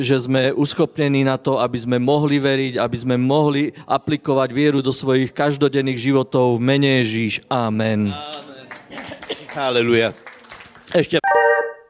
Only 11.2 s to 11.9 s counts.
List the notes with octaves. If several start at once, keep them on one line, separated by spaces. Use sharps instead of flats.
A#4 D5 G5 A#5